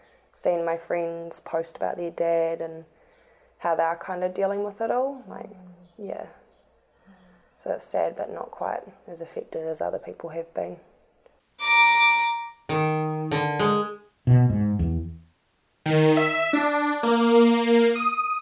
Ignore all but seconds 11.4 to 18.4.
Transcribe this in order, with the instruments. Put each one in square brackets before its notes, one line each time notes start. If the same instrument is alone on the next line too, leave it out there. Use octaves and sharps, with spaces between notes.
[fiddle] A#5 D6
[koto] D#3
D3
G#3
[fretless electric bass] B2
G#2
E2
[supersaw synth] D#3
E5
D4
A#3
D#6